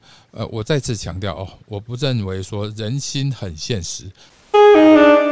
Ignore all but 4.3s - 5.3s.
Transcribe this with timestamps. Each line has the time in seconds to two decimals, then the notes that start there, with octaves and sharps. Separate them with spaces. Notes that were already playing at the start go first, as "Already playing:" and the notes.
4.54 G#4
4.75 D#4
4.96 D4